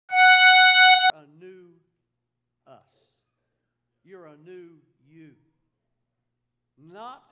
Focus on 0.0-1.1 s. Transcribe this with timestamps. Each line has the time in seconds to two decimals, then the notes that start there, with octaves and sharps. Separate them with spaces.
0.11 F#5